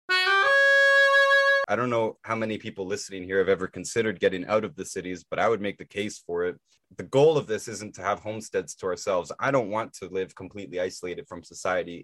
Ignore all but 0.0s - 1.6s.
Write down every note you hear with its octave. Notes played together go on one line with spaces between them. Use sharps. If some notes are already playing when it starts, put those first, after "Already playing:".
F#4
G4
C#5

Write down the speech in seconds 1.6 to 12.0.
I don't know how many people listening here have ever considered getting out of the cities but i would make the case for it. The goal of this isn't to have homesteads to ourselves. I don't want to live completely isolated from society.